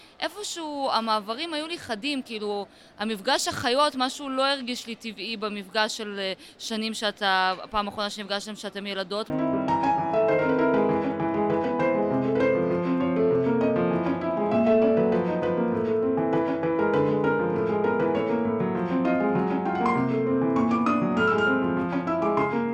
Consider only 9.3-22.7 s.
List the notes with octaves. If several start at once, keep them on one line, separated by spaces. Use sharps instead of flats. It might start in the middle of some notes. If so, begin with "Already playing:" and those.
Already playing: D#3 C4
E4
G3
E3 A#5
C#4 G#5
E3
A3 E5
D#3 C5
C4 A#4
B4
E4 A#4
G#3 B4
E3
C#4
E3
G#3
E3 B4
B3 B4
E3 C5
G#3
C3
A3
B4
C#4 C5
F3
F3
C4
F3 C#5
A3
C3
A#3
C#4 D#5
F3
E3
C#4
E4
G#3
A#2 E5
A3 E5
C#4 D5
F#3 B4
F3 B4
D#4
F3 B4
A#3
A2
A3
C4
E3
E3 B4
C#4
E3 B4
G#3 A#4
D3 B4
G#3
C#4 A#4
F3
A2
G#3
B3 A#4
E3 B4
A2 C#5
A#3
A2
F#3
F3
C4
F4 D#5
G#3
F#3
C#4
F4 G5
F#5
A#3
C6
C3
A3
C4
E3
A#2 C#6
B3 D6
D4 D#6
F#3
A2 F6
G#3 E6
F6
C4
F3
F3
C#4
E4 E6
G#3 D6
C#3 C6
A#3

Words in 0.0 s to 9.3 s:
איפשהו המעברים היו לי חדים, כאילו, המפגש החיות, משהו לא הרגיש לי טבעי במפגש של אה, שנים שאתה, הפעם האחרונה שנפגשתם שאתם ילדות,